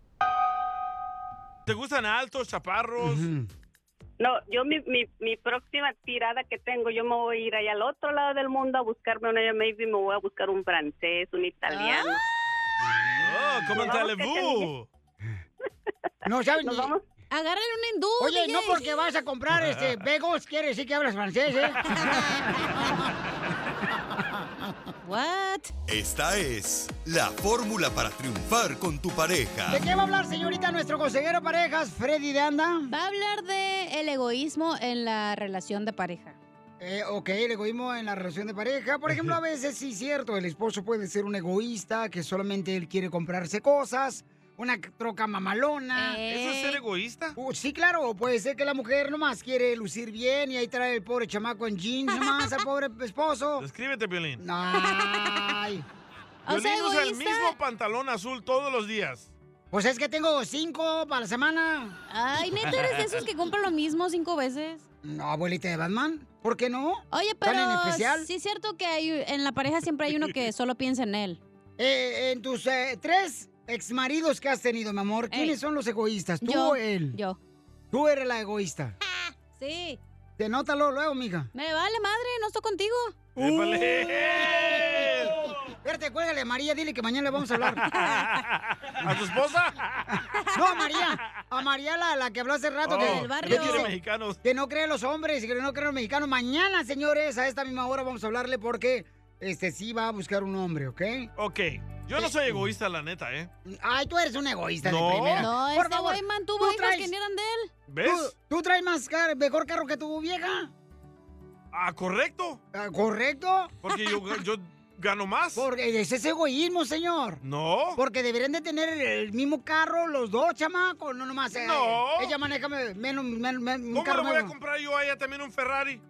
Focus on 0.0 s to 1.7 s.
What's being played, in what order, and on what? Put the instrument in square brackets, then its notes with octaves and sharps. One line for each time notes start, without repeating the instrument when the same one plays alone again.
[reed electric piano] F#5 G5 D#6